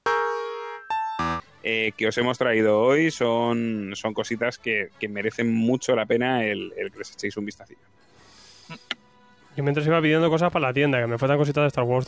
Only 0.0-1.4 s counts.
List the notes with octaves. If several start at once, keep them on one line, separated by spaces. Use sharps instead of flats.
G#4 A#4 C#6 E6 G6
A5
E2 D6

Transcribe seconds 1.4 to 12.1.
eh, que os hemos traído hoy son, son cositas que, que merecen mucho la pena el, el que les echéis un vistacillo. Yo mientras iba pidiendo cosas para la tienda, que me faltan cositas de Star Wars